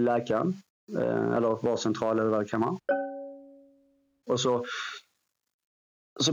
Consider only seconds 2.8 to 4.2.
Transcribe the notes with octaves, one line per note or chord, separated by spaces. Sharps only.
C#4 C#5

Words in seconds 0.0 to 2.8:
läkaren eh, eller vårdcentral eller vad det kan vara.